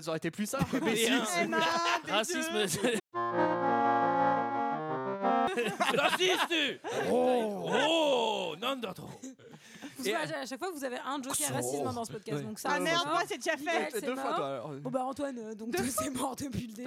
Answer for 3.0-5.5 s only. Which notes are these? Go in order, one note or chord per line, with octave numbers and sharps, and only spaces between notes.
A#2 F4
F3
D#4
A#2
C#4
A#3
A#2
F3
A#2
A#3
A#3
D#3
C3
G3
A#3 C4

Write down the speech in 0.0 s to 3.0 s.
Ça aurait été plus simple. Mais si. Racisme.